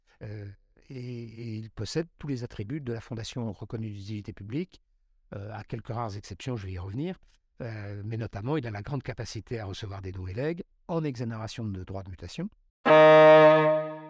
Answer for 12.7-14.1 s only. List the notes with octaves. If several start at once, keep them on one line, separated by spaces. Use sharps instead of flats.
D#3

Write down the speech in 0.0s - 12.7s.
euh, et, il possède tous les attributs de la fondation reconnue d'utilité publique, euh, à quelques rares exceptions, je vais y revenir, euh, mais notamment il a la grande capacité à recevoir des dons et legs en exonération de droits de mutation,